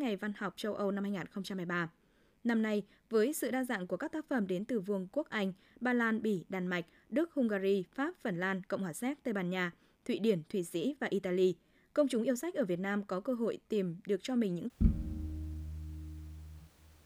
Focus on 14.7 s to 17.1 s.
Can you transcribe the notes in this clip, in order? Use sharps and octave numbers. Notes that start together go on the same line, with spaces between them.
D#2 D#3